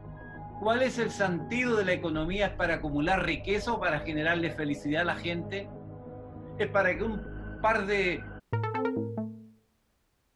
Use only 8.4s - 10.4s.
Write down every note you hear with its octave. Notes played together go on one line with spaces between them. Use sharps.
A2 A#4
A4
C4 A4
A#4
A2
A3